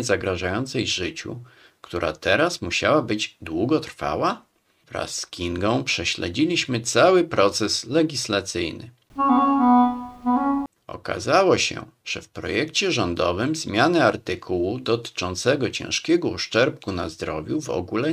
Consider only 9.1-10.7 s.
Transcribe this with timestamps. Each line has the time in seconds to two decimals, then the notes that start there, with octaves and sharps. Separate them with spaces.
9.18 C#4
9.29 B3
9.38 C#4
9.57 B3
10.25 B3
10.36 C#4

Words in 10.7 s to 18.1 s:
Okazało się, że w projekcie rządowym zmiany artykułu dotyczącego ciężkiego uszczerbku na zdrowiu w ogóle